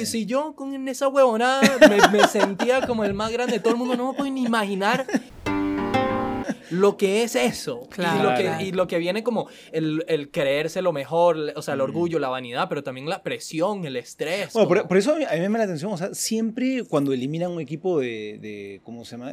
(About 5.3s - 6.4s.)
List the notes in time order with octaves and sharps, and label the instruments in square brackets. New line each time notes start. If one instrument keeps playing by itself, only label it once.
[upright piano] G2 [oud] D4
[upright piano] G2 A#2
[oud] C4
[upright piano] G2 A#2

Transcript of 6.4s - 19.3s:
lo que es eso. Claro. y, lo que, y lo que viene como el, el creerse lo mejor, o sea, el orgullo, la vanidad, pero también la presión, el estrés. Bueno, por, por eso a mí, a mí me llama la atención, o sea, siempre cuando eliminan un equipo de, de ¿cómo se llama?